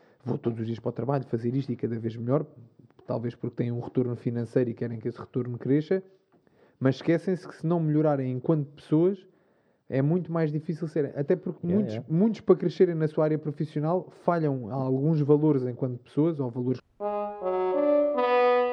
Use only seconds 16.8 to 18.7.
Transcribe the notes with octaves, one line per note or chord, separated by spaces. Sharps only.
G#3
F#3
D4
B3